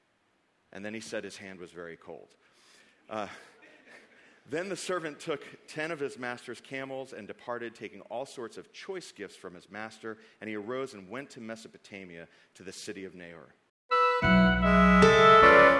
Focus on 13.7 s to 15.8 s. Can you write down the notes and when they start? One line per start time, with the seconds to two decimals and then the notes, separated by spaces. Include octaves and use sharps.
13.91 B4 E6
14.22 B1 F#3 E4 F#5
14.62 G#3 E5
15.02 C#3 A4
15.42 F3 C#4 F4 B4 D5